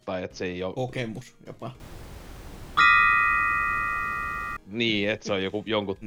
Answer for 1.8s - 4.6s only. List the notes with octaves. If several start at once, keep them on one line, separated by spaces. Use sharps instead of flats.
D6 D#6 F6 A#6 B6 D#7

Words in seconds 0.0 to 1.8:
Tai että se ei ole... Kokemus jopa.